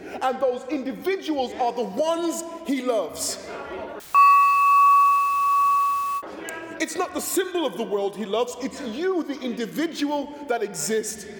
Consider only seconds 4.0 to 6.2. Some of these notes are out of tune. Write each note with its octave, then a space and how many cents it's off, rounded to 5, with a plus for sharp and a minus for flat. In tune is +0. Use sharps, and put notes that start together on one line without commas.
C#6 +30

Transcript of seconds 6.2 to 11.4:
It's not the symbol of the world he loves, it's you, the individual that exists